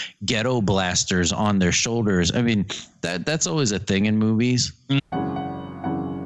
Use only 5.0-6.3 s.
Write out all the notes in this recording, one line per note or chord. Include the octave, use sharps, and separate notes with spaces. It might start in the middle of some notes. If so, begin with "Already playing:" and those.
G#1 F#2 C#3 E3 G#3 F#5
F#5
G#1 F#2 C#3 E3 G#3 F#5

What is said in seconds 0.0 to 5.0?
ghetto blasters on their shoulders. I mean, that that's always a thing in movies,